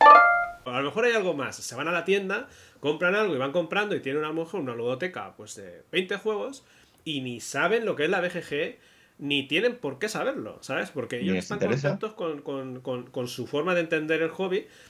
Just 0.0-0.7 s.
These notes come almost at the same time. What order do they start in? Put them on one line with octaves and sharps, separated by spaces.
A5 D5 D#5 F5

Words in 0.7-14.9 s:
A lo mejor hay algo más. Se van a la tienda, compran algo y van comprando y tienen a lo mejor una ludoteca pues de 20 juegos y ni saben lo que es la BGG ni tienen por qué saberlo, ¿sabes? Porque ellos están contentos con, con- con- con su forma de entender el hobby